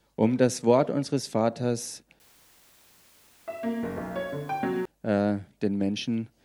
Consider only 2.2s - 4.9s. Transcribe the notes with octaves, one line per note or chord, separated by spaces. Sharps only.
E5
A#3
F#1
B1
C#5
D3
G5
F#3